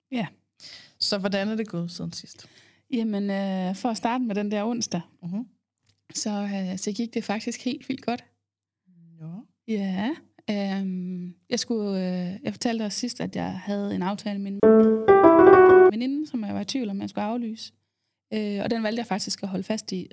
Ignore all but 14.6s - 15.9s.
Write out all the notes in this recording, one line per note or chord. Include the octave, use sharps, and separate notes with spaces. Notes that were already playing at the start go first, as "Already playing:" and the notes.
A3
G4
E4
F#4
G4
F#4
F#4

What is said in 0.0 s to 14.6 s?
Ja. Så hvordan er det gået siden sidst? Jamen, øh, for at starte med den der onsdag, Uh-huh. så, øh, så gik det faktisk helt vildt godt. Ja. Øhm, jeg, skulle, øh, jeg fortalte dig sidst, at jeg havde en aftale med en